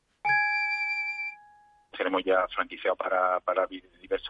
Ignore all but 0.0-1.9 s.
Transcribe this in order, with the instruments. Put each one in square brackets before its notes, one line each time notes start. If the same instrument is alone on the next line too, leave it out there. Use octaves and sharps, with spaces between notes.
[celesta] G#5 G#6 [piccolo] D7